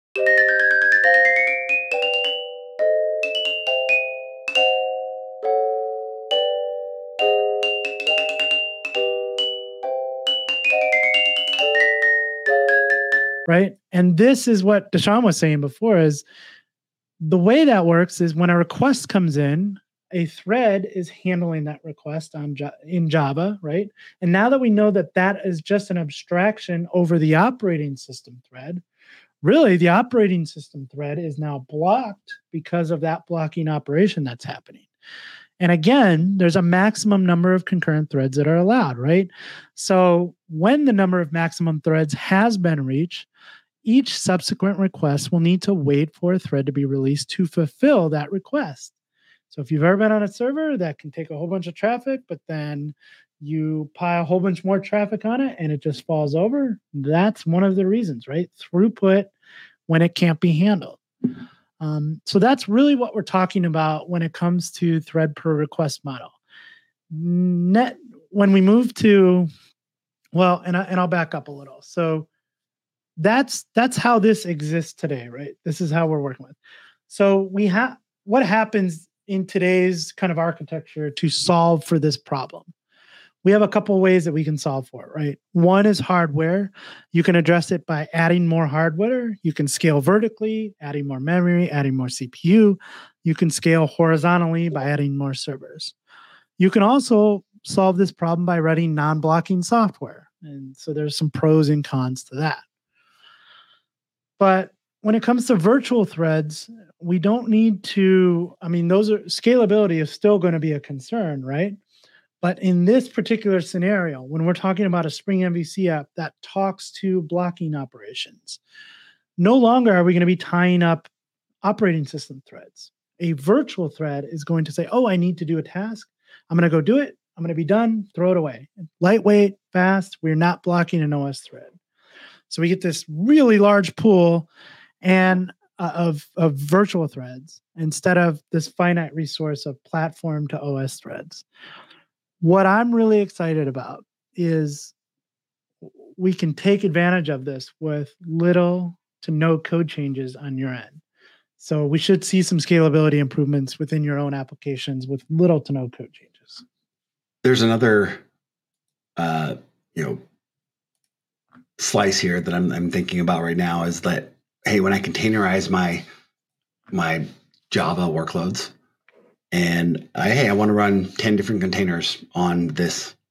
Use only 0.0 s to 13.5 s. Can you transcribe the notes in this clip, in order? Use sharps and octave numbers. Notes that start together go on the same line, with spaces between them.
G4 C5 D#5 E7
A#6
A6
G6
G#6
G6
G#6
A6
C5 F5 A#6
A#6
C7
C#7
D7
D#7
B4 D5 G5 E7
F7
F7
F#7
A4 C5 D#5
E7
F#7
F7
C5 E5 G5 F7
D#7
E7
C5 D#5 F#5 F7
A4 C#5 F#5
B4 D5 G5 F#7
G#4 C5 D#5 F#5 F7
F7
E7
E7
A#4 D#5 G5 F7
E7
E7
F7
F7
E7
G4 B4 D#5 G5 F7
F#7
C5 E5 G5
F#7
F7
D#7
C5 D#5 F#5 E7
D7
C7
C#7
F7
F7
F#7
F#7
E7
A4 D5 G5 F7
A#6
B6
A#6
G#4 C#5 F5 A6
G#6
A6
A6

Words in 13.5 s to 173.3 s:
Right. And this is what DaShaun was saying before is the way that works is when a request comes in, a thread is handling that request on in Java, right? And now that we know that that is just an abstraction over the operating system thread, really the operating system thread is now blocked because of that blocking operation that's happening. And again, there's a maximum number of concurrent threads that are allowed, right? So when the number of maximum threads has been reached, each subsequent request will need to wait for a thread to be released to fulfill that request. So if you've ever been on a server that can take a whole bunch of traffic, but then you pile a whole bunch more traffic on it and it just falls over, that's one of the reasons, right? Throughput when it can't be handled. Um, so that's really what we're talking about when it comes to thread per request model. Net when we move to, well, and I, and I'll back up a little. So that's that's how this exists today, right? This is how we're working with. So we have what happens in today's kind of architecture to solve for this problem we have a couple ways that we can solve for it, right? One is hardware. You can address it by adding more hardware. You can scale vertically, adding more memory, adding more CPU. You can scale horizontally by adding more servers. You can also solve this problem by writing non blocking software. And so there's some pros and cons to that. But when it comes to virtual threads, we don't need to, I mean, those are scalability is still going to be a concern, right? But in this particular scenario, when we're talking about a Spring MVC app that talks to blocking operations, no longer are we going to be tying up operating system threads. A virtual thread is going to say, Oh, I need to do a task. I'm going to go do it. I'm going to be done, throw it away. Lightweight, fast. We're not blocking an OS thread. So we get this really large pool and uh, of, of virtual threads instead of this finite resource of platform to OS threads. What I'm really excited about is we can take advantage of this with little to no code changes on your end. So we should see some scalability improvements within your own applications with little to no code changes. There's another, uh, you know, slice here that I'm, I'm thinking about right now is that hey, when I containerize my my Java workloads, and I, hey, I want to run 10 different containers on this